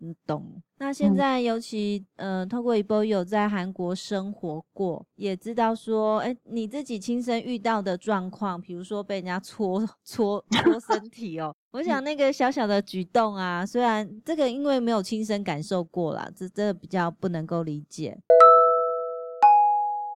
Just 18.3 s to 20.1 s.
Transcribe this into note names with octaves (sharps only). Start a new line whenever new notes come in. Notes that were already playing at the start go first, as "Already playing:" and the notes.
Already playing: B4 E5
E6
G#5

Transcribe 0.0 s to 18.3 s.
懂。那现在尤其，嗯、呃，透过一波有在韩国生活过，也知道说，哎，你自己亲身遇到的状况，比如说被人家搓搓搓身体哦，我 想那个小小的举动啊，虽然这个因为没有亲身感受过啦，这这比较不能够理解。